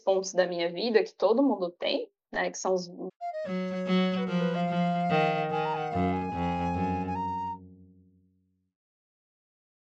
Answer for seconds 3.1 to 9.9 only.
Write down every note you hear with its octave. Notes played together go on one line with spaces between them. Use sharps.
F5
D#5
F#3 C#5
F#3
B4
F3 A#4
B4
F5
F3
D#3
D#3 G#5
A#5
G#5
F#5
F#2 F5
G#5
F2
F#2
G#5
A#5